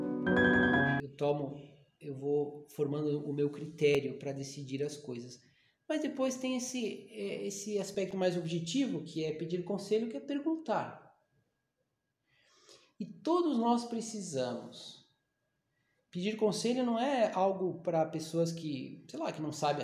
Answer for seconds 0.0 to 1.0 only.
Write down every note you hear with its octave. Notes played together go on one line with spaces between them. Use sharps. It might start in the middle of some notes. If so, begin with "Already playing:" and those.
Already playing: D3 F#3 B3
F#3 B3 G6
G#6
G6
G#6
G6
C#3 G#6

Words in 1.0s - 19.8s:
eu tomo, eu vou formando o meu critério para decidir as coisas. Mas depois tem esse, é, esse aspecto mais objetivo, que é pedir conselho, que é perguntar. E todos nós precisamos. Pedir conselho não é algo para pessoas que, sei lá, que não sabem